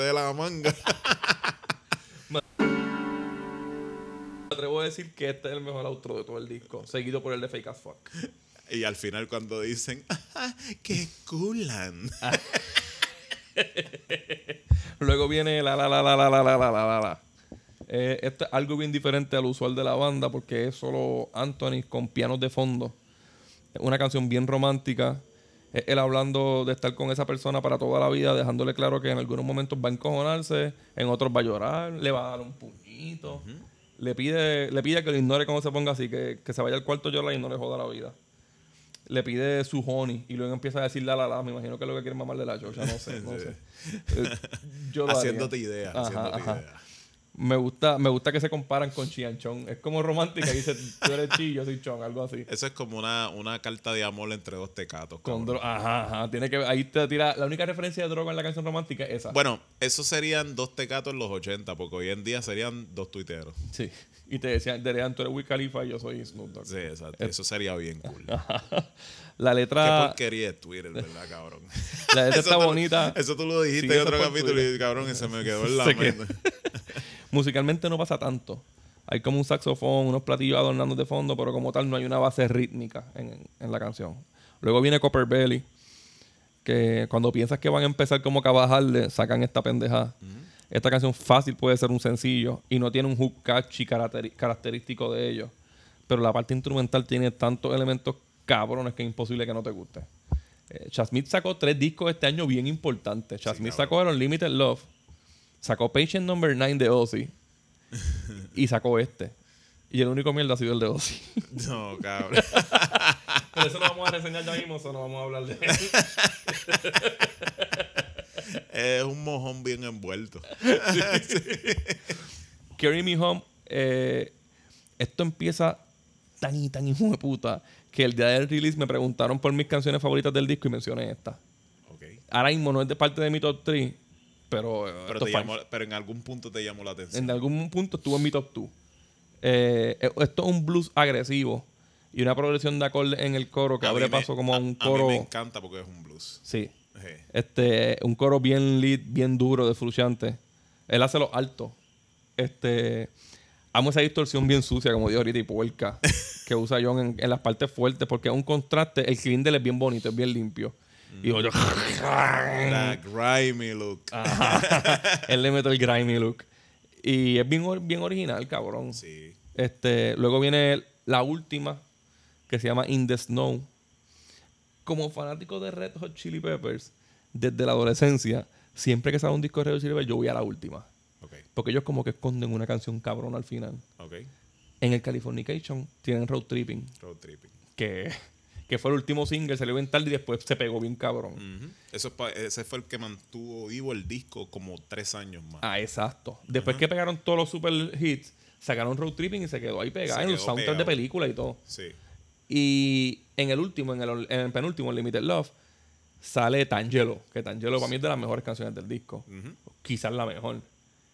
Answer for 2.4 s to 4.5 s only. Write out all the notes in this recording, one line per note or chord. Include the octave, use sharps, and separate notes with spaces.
D3 G3 A3 C#4 F6 C#7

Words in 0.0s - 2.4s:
de la manga. Me